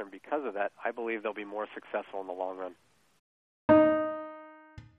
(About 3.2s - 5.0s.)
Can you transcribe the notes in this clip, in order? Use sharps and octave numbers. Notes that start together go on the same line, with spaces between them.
D#4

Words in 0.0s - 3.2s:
And because of that, I believe they'll be more successful in the long run.